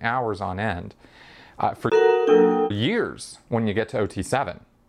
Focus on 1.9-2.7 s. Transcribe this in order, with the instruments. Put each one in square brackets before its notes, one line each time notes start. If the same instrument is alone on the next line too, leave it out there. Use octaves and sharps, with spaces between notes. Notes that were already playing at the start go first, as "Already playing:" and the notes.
[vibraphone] F#4 A#4 F#5 [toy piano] A4 A#5
[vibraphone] F#3 A#3 G5 [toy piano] D4 A4 A#4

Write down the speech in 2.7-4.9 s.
years, when you get to OT7,